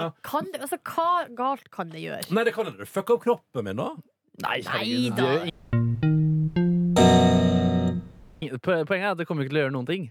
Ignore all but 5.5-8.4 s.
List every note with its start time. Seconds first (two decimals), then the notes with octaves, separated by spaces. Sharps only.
5.73 A#2
6.03 D#3
6.56 F3
6.97 F#2 B2 F#3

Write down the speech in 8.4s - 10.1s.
Poenget er at det kommer ikke til å gjøre noen ting.